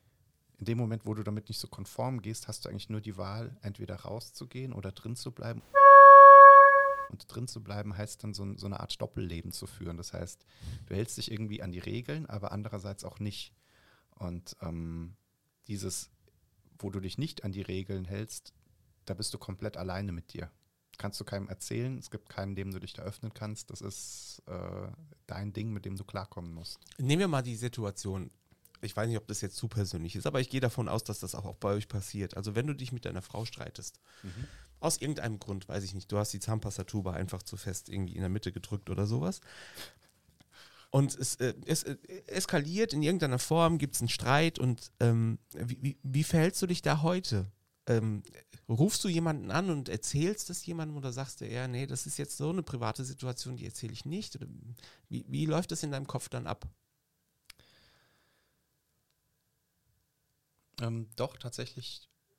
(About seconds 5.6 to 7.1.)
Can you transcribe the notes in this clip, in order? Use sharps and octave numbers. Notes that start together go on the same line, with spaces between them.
C#5